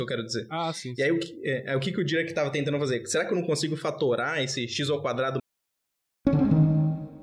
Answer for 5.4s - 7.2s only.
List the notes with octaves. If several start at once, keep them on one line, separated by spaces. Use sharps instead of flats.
C#4
D3
C4
G#3
D#3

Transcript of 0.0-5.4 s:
eu quero dizer. Ah, sim. E sim. aí, o que, é, é, o que, que o Dirac estava tentando fazer? Será que eu não consigo fatorar esse x ao quadrado